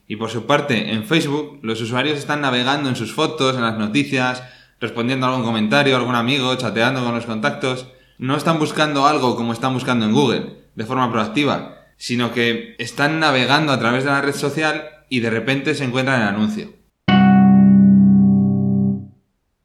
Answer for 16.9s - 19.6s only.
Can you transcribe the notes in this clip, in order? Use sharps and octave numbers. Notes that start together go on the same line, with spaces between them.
C2 G2 F#4 F#5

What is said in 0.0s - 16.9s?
Y por su parte, en Facebook, los usuarios están navegando en sus fotos, en las noticias, respondiendo a algún comentario, a algún amigo, chateando con los contactos. No están buscando algo como están buscando en Google, de forma proactiva, sino que están navegando a través de la red social y de repente se encuentran el anuncio.